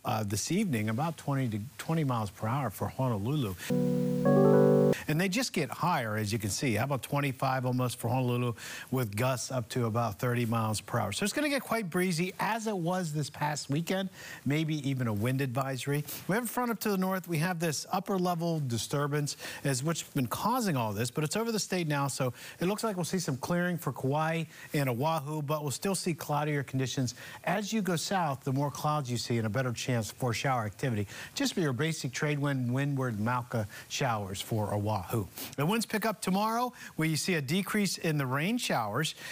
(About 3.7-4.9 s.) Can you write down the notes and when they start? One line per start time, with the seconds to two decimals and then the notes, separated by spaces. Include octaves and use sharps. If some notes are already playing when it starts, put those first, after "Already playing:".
Already playing: D3 F#3 B3 B4
4.25 D3 G3 B3 C#5
4.36 G4
4.45 A4
4.53 B4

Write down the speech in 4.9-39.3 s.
And they just get higher, as you can see. How about 25 almost for Honolulu with gusts up to about 30 miles per hour. So it's going to get quite breezy as it was this past weekend, maybe even a wind advisory. We have front up to the north, we have this upper level disturbance, as which has been causing all this, but it's over the state now, so it looks like we'll see some clearing for Kauai and Oahu, but we'll still see cloudier conditions. As you go south, the more clouds you see and a better chance for shower activity. Just for your basic trade wind, windward Mauka showers for Oahu. The winds pick up tomorrow, where you see a decrease in the rain showers,